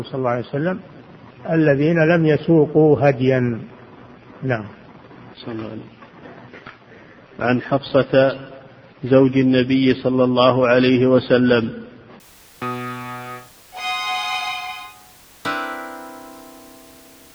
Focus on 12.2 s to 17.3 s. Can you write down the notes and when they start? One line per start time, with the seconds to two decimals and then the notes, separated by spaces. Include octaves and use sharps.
12.62 B2 D#6
13.74 F#5 G#5 C6 D#6
15.45 C4 D4 E4 A#4 B4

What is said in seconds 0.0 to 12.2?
صلى الله عليه وسلم الذين لم يسوقوا هديا. نعم. صلى الله عليه عن حفصة زوج النبي صلى الله عليه وسلم